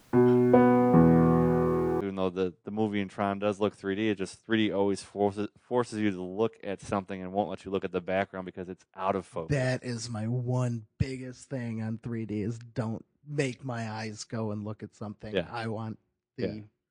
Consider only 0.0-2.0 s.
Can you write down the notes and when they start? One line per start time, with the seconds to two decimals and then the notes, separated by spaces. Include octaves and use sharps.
0.13 B2
0.53 B3
0.93 E2